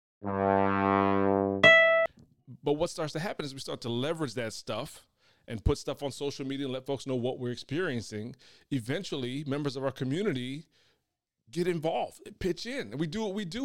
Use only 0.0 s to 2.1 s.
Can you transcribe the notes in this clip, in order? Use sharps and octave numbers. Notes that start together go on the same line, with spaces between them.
G2
E5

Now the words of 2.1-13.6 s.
But what starts to happen is we start to leverage that stuff and put stuff on social media and let folks know what we're experiencing. Eventually, members of our community get involved, pitch in, and we do what we do.